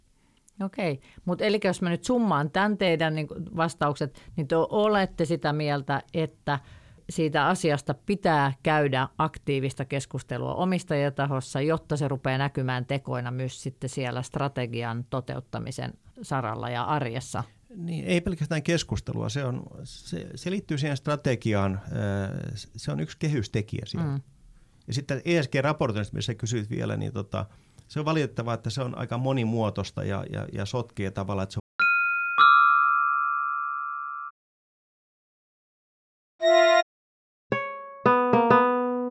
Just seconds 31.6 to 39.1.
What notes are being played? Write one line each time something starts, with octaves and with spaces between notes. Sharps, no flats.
F6 D#7
D6 E6 F6
F4 E5 A#6
C#5
B3
A#3
B3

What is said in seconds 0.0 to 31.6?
Okei, mutta eli jos mä nyt summaan tämän teidän niin vastaukset, niin te olette sitä mieltä, että siitä asiasta pitää käydä aktiivista keskustelua omistajatahossa, jotta se rupeaa näkymään tekoina myös sitten siellä strategian toteuttamisen saralla ja arjessa. Niin, ei pelkästään keskustelua, se, on, se, se liittyy siihen strategiaan, se on yksi kehystekijä siellä. Mm. Ja sitten ESG-raportoinnista, missä kysyit vielä, niin tota, se on valitettavaa, että se on aika monimuotoista ja, ja, ja sotkee tavallaan, että se